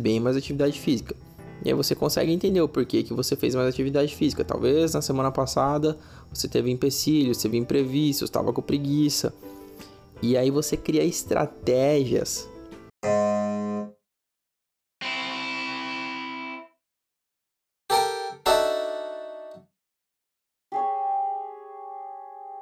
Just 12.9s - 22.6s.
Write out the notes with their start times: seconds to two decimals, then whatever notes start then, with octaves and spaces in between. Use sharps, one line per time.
13.03 G#2
15.02 C4 E4
17.90 G4 A4 A#4 G5
18.46 D4 D#4 F#4 A4 E5
20.72 G4 G#4 C#5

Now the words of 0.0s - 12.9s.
bem mais atividade física. E aí você consegue entender o porquê que você fez mais atividade física. Talvez na semana passada você teve empecilhos, teve imprevistos, estava com preguiça. E aí você cria estratégias